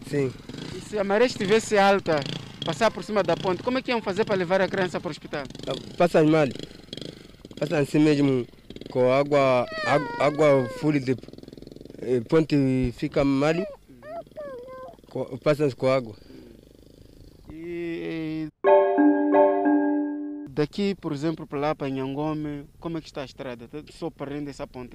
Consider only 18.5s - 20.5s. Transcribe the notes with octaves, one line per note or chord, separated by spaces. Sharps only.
G4 D5 F5 A5
D4
G4 D5 F5 A5
D4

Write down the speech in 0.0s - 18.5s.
Sim. E se a maré estivesse alta, passar por cima da ponte, como é que iam fazer para levar a criança para o hospital? Passa mal. Passa assim mesmo com água, água, água fluida, ponte fica mal, passa com água. E